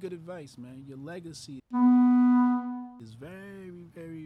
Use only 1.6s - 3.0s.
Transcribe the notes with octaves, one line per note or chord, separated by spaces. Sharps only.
B3